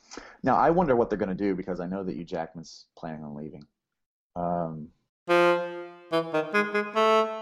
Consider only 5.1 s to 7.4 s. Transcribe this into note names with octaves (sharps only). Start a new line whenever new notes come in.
F3
E3
D#3
G#3
G#3
A3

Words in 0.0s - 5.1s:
Now I wonder what they're going to do because I know that Hugh Jackman's planning on leaving. Um,